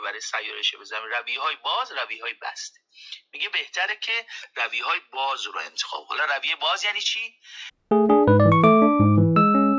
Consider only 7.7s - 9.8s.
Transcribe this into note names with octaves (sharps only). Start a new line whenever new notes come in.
A3 G#4
D4 G#4
G#2 B4
D5
E3
C#6
A3 D6
D4
G#2
E3
G#3 E6
C#4